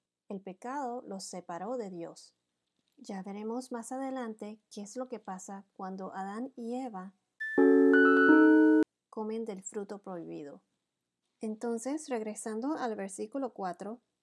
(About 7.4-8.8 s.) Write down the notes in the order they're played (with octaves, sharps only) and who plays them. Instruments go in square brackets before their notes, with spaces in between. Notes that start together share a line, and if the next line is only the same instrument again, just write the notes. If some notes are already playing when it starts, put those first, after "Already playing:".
Already playing: [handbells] A6
C#4 F#4 A4
F#6
E6
F#6
D#4 A4